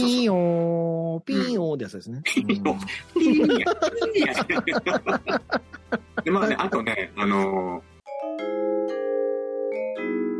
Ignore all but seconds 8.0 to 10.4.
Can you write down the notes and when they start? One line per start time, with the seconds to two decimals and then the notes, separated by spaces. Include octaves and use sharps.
8.06 C#5 D5 G#5
8.20 D#4 E5
8.39 G#3 E4 F4 G#4 C5 G#5
8.88 D4 G#4 A#4 C5 G5
9.72 A3 C5 D#5
9.95 G3 B3 D#4 E4 F#4 G#4